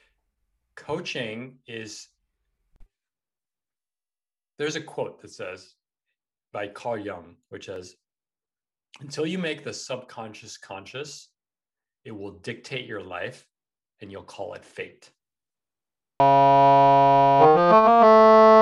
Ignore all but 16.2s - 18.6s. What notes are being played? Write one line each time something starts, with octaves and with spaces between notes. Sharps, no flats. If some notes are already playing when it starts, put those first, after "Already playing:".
Already playing: C#3
D#3
F3
A3
A#3
A3